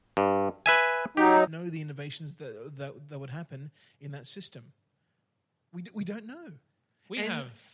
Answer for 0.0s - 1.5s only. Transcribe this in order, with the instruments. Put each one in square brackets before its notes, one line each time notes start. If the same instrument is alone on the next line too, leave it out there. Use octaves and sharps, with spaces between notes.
[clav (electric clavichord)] G2
B4 E5 G#5
[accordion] F#3 D#4 [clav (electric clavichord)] G4